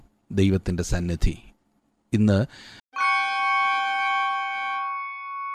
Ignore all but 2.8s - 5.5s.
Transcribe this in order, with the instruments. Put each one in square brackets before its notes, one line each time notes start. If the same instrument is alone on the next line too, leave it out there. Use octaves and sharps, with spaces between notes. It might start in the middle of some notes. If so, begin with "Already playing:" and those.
[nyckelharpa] G5 [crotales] C#6 F#6 C#7